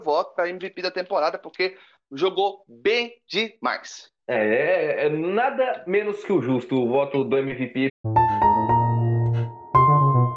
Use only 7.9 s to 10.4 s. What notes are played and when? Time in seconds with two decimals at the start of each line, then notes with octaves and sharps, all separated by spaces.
8.04 A2
8.16 A#2 A5
8.29 G#2
8.42 G#2 A#5
8.55 A2
8.68 A#2 A#5
9.74 C3 C6
9.88 D3
10.00 C#3
10.14 B2